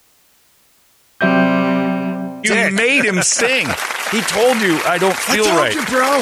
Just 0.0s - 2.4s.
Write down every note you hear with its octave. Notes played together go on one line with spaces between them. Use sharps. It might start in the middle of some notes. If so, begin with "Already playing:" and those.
C3 F#3 G3 E5 G6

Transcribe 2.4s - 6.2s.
You dick." made him sing. He told you I don't feel told right, you, bro.